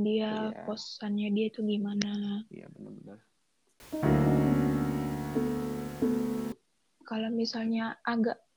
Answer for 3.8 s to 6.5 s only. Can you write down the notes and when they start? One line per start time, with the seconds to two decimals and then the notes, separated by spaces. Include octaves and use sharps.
3.92 D#4
4.02 D2 D3 F#3 A#3 D4 E4
4.24 C#4 D#4
4.47 B3 C#4
5.35 A3 B3
6.02 A3 B3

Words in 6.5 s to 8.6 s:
Kalau misalnya agak